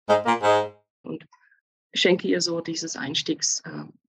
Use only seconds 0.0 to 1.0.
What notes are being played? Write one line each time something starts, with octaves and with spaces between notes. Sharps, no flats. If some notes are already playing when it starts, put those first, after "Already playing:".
G#2 G#3
A#2 A#3
G#2 G#3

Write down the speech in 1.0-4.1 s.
und schenke ihr so dieses Einstiegsinvest,